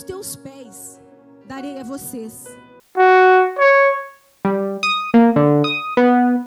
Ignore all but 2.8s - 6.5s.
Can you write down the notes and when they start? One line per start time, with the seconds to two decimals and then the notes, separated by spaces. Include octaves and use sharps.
2.98 F#4
3.59 C#5
4.45 G3
4.83 D#6
5.14 A#3
5.36 D3
5.64 D#6
5.97 B3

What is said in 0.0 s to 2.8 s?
teus pés, darei a vocês,